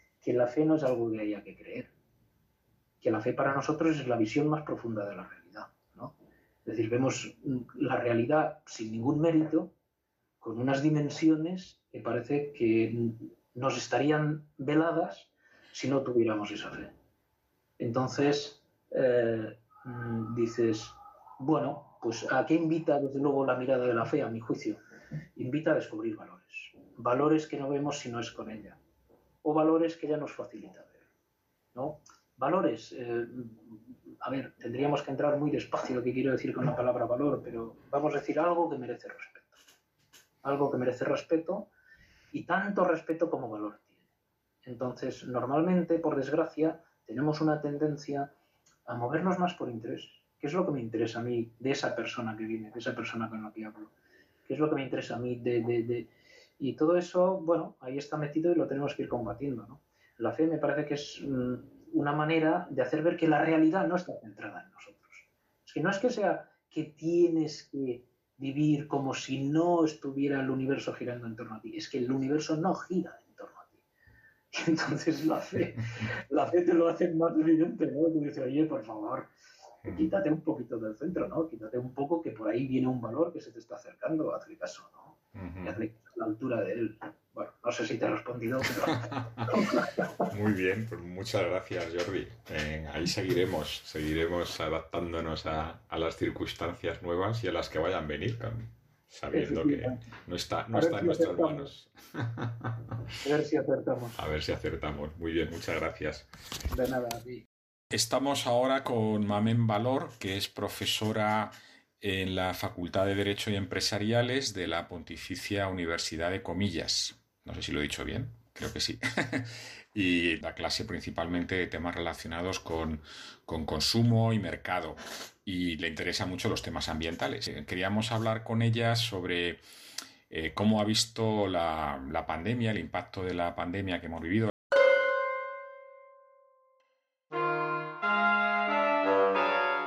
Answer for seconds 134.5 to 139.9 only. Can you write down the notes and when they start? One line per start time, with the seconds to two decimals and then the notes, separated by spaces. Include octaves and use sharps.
134.72 C5 C#5 F#6
137.32 D#3 F4
138.02 G#3 F5
138.68 D4 E5
139.04 G2
139.34 F#3 D4 G#4 B4 C#5 F5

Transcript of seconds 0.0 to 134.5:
que la fe no es algo que haya que creer. Que la fe para nosotros es la visión más profunda de la realidad. ¿no? Es decir, vemos la realidad sin ningún mérito, con unas dimensiones que parece que nos estarían veladas si no tuviéramos esa fe. Entonces, eh, dices, bueno, pues ¿a qué invita desde luego la mirada de la fe, a mi juicio? Invita a descubrir valores. Valores que no vemos si no es con ella. O valores que ella nos facilita ver. ¿no? Valores, eh, a ver, tendríamos que entrar muy despacio lo que quiero decir con la palabra valor, pero vamos a decir algo que merece respeto. Algo que merece respeto y tanto respeto como valor tiene. Entonces, normalmente, por desgracia, tenemos una tendencia a movernos más por interés ¿Qué es lo que me interesa a mí de esa persona que viene, de esa persona con la que hablo? ¿Qué es lo que me interesa a mí de, Y todo eso, bueno, ahí está metido y lo tenemos que ir combatiendo, ¿no? La fe me parece que es mm, una manera de hacer ver que la realidad no está centrada en nosotros. Es que no es que sea que tienes que vivir como si no estuviera el universo girando en torno a ti, es que el universo no gira en torno a ti. Y entonces la fe, la fe te lo hace más evidente, ¿no? Tú dices, oye, por favor, quítate un poquito del centro, ¿no? Quítate un poco que por ahí viene un valor que se te está acercando, hazle caso, ¿no? Y hazle la altura de él. Bueno, no sé si te he respondido, pero... Muy bien, pues muchas gracias, Jordi. Eh, ahí seguiremos, seguiremos adaptándonos a, las circunstancias nuevas y a las que vayan a venir, sabiendo que no está, no está en nuestras manos. A ver si acertamos. A ver si acertamos. Muy bien, muchas gracias. De nada, a ti. Estamos ahora con Mamen Valor, que es profesora en la Facultad de Derecho y Empresariales de la Pontificia Universidad de Comillas. No sé si lo he dicho bien, creo que sí. y da clase principalmente de temas relacionados con, consumo y mercado. Y le interesan mucho los temas ambientales. Queríamos hablar con ella sobre eh, cómo ha visto la, la, pandemia, el impacto de la pandemia que hemos vivido,